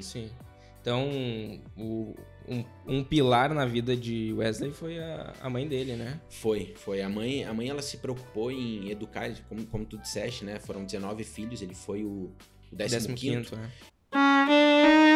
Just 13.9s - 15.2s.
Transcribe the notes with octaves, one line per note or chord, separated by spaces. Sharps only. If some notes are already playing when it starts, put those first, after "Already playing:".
C#4
D4
D#4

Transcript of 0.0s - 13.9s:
Sim. Então, o, um, um, pilar na vida de Wesley foi a, a, mãe dele, né? Foi, foi. A mãe, a mãe ela se preocupou em educar, como, como tu disseste, né? Foram 19 filhos, ele foi o, o 15 quinto, né?